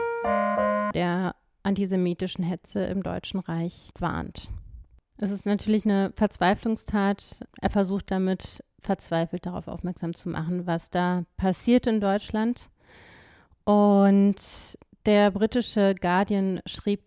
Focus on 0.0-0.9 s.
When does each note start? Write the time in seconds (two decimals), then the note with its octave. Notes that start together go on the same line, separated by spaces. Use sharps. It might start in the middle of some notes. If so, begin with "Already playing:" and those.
Already playing: A#4
0.24 G#3 D5 F5
0.57 G#3 C5 D#5